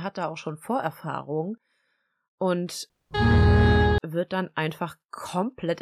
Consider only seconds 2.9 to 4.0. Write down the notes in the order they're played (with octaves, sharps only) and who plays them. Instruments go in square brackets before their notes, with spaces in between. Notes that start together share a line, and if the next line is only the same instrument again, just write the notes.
[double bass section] G1 D#2 A#2 [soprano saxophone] G#4